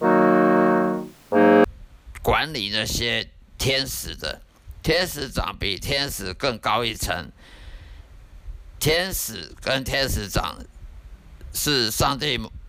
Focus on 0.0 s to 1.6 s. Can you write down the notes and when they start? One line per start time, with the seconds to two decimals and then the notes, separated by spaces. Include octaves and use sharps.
0.02 D#3 F#3 A#3 D#4 F#4
1.33 G#2 F#3 A#3 D#4 G#4